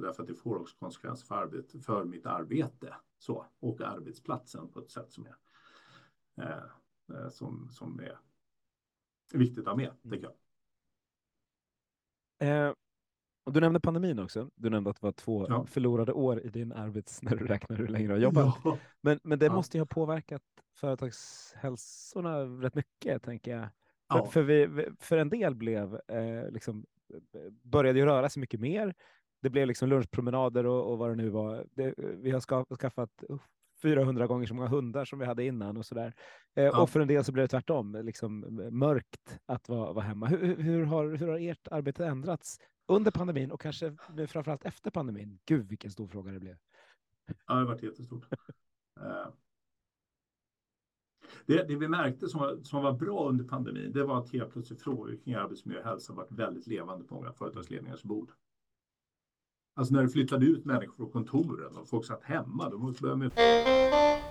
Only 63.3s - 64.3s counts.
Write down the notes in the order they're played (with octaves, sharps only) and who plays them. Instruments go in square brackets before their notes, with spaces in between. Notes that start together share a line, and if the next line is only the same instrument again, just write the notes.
[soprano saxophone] A#3
C4
D4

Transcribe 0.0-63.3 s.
Därför att det får också konsekvenser för, arbete, för mitt arbete så, och arbetsplatsen på ett sätt som är, eh, eh som, som är viktigt att ha med, tycker jag. Eh, och du nämnde pandemin också. Du nämnde att det var två ja. förlorade år i din arbets... när du räknar hur länge du har jobbat. Ja. Men, men det ja. måste ju ha påverkat företagshälsorna rätt mycket, tänker jag. För, för, vi, för en del blev, eh, liksom, började ju röra sig mycket mer. det blev liksom lunchpromenader och, och vad det nu var. Det, vi har skaffat 400 gånger så många hundar som vi hade innan och sådär. Eh, ja. Och för en del så blev det tvärtom, liksom mörkt att vara, vara hemma. Hur, hur, har, hur har ert arbete ändrats under pandemin och kanske nu framförallt efter pandemin? Gud, vilken stor fråga det blev. Ja, det har varit jättestort. Eh, det, det, vi märkte som var, som var bra under pandemin, det var att helt plötsligt frågor kring arbetsmiljö och hälsa varit väldigt levande på många företagsledningars bord. Alltså när det flyttade ut människor från kontoren och folk satt hemma, då började man